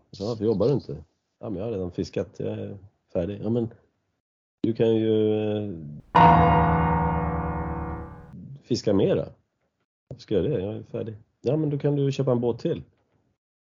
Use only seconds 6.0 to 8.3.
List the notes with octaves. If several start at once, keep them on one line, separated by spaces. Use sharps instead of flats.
D1 E2 B4 F5 A#5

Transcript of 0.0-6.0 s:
Jag sa, varför jobbar du inte? Ja, men jag har redan fiskat, jag är färdig. Ja, men du kan ju eh,